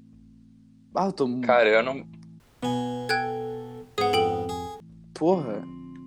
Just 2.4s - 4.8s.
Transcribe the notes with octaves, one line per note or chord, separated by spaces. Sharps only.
B2 B3 G#5
A4 G5 F#6 G#6
G#2 B3 G#4 F#5 D#6
F2 A4 G5 F#7
G#4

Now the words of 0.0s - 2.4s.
Ah, eu tô. Cara, eu não.